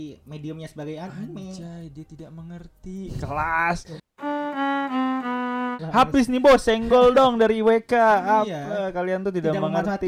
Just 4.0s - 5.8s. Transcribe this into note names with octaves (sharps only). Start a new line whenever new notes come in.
D4
C#4
C4
B3